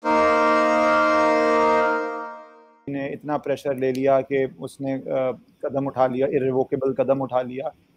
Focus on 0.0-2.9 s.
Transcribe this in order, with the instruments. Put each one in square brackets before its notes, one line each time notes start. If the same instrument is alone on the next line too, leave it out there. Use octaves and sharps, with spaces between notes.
[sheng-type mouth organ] A#3 D#4 A#4 C5